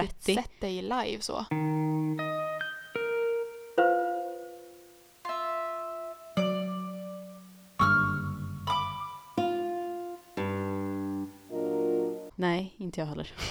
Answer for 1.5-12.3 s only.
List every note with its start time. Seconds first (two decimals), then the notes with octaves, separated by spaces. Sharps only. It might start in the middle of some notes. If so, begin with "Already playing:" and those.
1.51 D#3
2.19 D#5
2.61 G6
2.96 A#4
3.78 F4 B4 C5 F5
5.25 F4 E5
6.37 F#3 D5
7.79 F#1 G2 D3 C#6 E6 F6
8.67 B5 D6
9.37 F4
10.37 G2
11.51 A#2 F#3 D4 F4 A#4 D#5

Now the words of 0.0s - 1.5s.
riktigt sett dig live så.